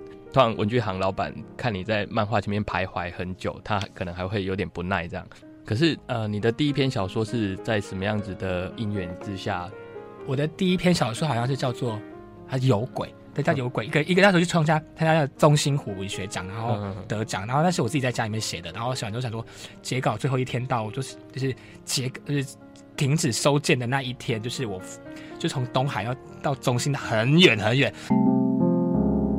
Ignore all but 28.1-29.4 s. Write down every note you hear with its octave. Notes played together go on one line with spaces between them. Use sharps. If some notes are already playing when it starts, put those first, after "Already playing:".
Already playing: C3 G3 A3
C3
F3
C#2